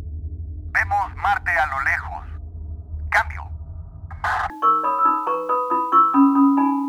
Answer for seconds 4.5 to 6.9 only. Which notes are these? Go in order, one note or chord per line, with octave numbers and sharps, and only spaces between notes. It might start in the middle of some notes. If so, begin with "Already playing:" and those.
Already playing: D#4
A#4 C#6 E6
C#5 B5 D#6
E6
D#4 B5 D#6
B4 A#5 C#6
B4 B5 D#6
E4 B5 D#6
E4 C#6 E6
C#4 B5 D#6
C#4 B5 D#6
D#4 G#5 B5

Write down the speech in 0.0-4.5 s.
Vemos Marte a lo lejos. Cambio.